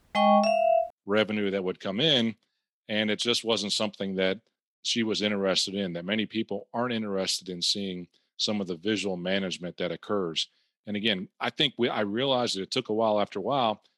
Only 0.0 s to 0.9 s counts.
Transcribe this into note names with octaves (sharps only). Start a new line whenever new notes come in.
G#3 D#5 G5 C#6
E5 F5